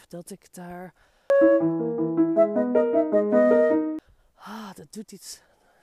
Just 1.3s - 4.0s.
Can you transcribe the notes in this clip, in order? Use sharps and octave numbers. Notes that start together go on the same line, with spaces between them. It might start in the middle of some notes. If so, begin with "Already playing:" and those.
Already playing: C#5
E4
E3
A#3
E3
E4
G#3 E5
B3 D#5
A#4 D#5
D#4 E5
G#3 D#5
B3 D#5
A#4
D#4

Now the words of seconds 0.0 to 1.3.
Dat ik daar.